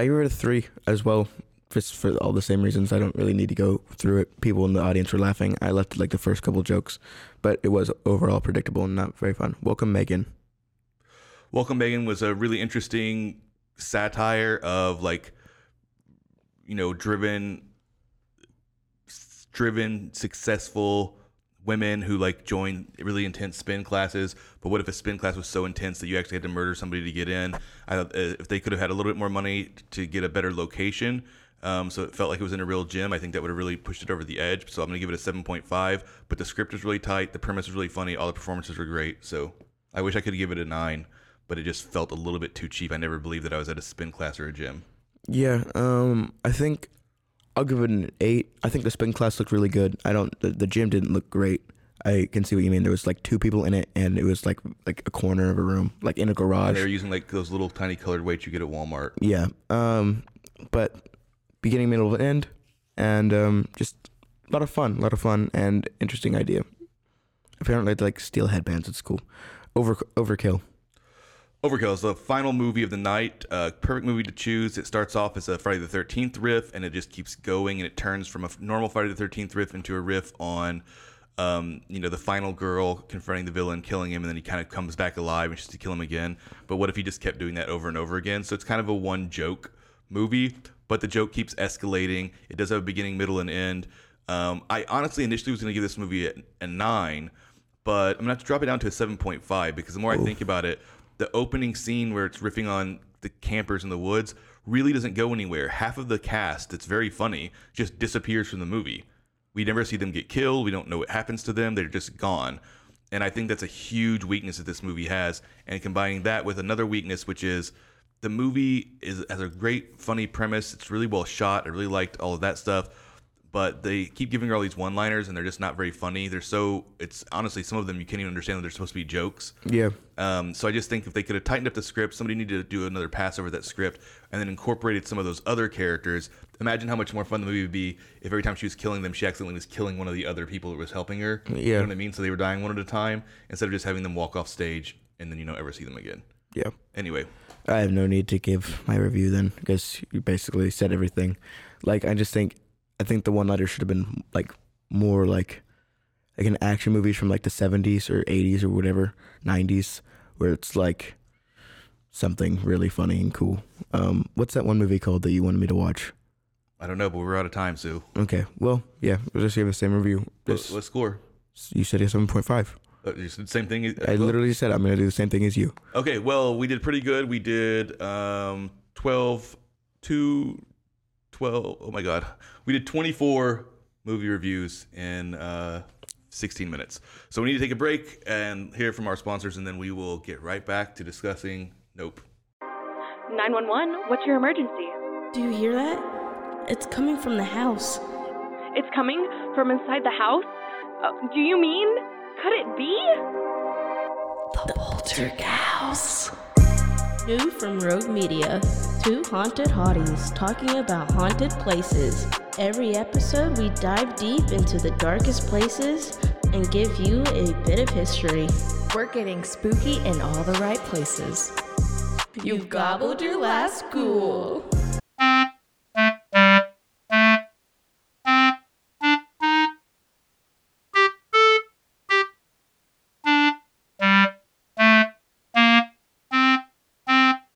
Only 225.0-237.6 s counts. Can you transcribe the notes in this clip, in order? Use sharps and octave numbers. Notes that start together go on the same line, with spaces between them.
C4
A3
G3
A3
C4
D4
D#4
G4
A4
G4
D4
G3
A3
A#3
C4
C4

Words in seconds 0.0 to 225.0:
give it a three as well. Just for all the same reasons. I don't really need to go through it. People in the audience were laughing. I left like the first couple jokes, but it was overall predictable and not very fun. Welcome, Megan. Welcome Megan was a really interesting satire of like you know driven driven successful women who like join really intense spin classes. But what if a spin class was so intense that you actually had to murder somebody to get in? I uh, if they could have had a little bit more money to get a better location um, so it felt like it was in a real gym i think that would have really pushed it over the edge. So i'm going to give it a 7.5 but the script was really tight the premise was really funny all the performances were great. So i wish i could give it a 9 but it just felt a little bit too cheap i never believed that i was at a spin class or a gym Yeah, um, I think I'll give it an eight. I think the spin class looked really good. I don't. The, the gym didn't look great. I can see what you mean. There was like two people in it, and it was like like a corner of a room, like in a garage. they were using like those little tiny colored weights you get at walmart Yeah. Um, but beginning, middle, and end, and um, just a lot of fun, a lot of fun, and interesting idea. Apparently, they like steal headbands at school. Over overkill. Overkill is the final movie of the night. Uh, perfect movie to choose. It starts off as a Friday the 13th riff, and it just keeps going, and it turns from a normal Friday the 13th riff into a riff on, um, you know, the final girl confronting the villain, killing him, and then he kind of comes back alive and she's to kill him again. But what if he just kept doing that over and over again? So it's kind of a one joke movie, but the joke keeps escalating. It does have a beginning, middle, and end. Um, I honestly initially was going to give this movie a, a nine, but I'm gonna have to drop it down to a 7.5 because the more I think about it, the opening scene where it's riffing on the campers in the woods really doesn't go anywhere. Half of the cast that's very funny just disappears from the movie. We never see them get killed. We don't know what happens to them. They're just gone. And I think that's a huge weakness that this movie has. And combining that with another weakness, which is the movie is has a great funny premise. It's really well shot. I really liked all of that stuff. But they keep giving her all these one-liners, and they're just not very funny. They're so it's honestly some of them you can't even understand that they're supposed to be jokes. Yeah. Um, so I just think if they could have tightened up the script, somebody needed to do another pass over that script and then incorporated some of those other characters. Imagine how much more fun the movie would be if every time she was killing them, she accidentally was killing one of the other people that was helping her. Yeah. You know what I mean? So they were dying one at a time instead of just having them walk off stage and then you don't ever see them again. Yeah. Anyway, I have no need to give my review then because you basically said everything. Like I just think I think the one letter should have been like more like like an action movies from like the 70s or 80s or whatever 90s where it's like something really funny and cool. Um, what's that one movie called that you wanted me to watch? I don't know, but we're out of time, Sue. Okay, well, yeah, we'll just give the same review. What, Just, what score? you said point five. Uh, you said the same thing. I literally said I'm gonna do the same thing as you. Okay, well, we did pretty good. We did um, 12, 2, 12. Oh my God. We did 24 movie reviews in uh, 16 minutes. So we need to take a break and hear from our sponsors, and then we will get right back to discussing Nope. 911, what's your emergency? Do you hear that? It's coming from the house. It's coming from inside the house? Uh, do you mean? Could it be? New from Rogue Media. Two haunted hotties talking about haunted places. Every episode, we dive deep into the darkest places and give you a bit of history. We're getting spooky in all the right places. You've gobbled your last ghoul.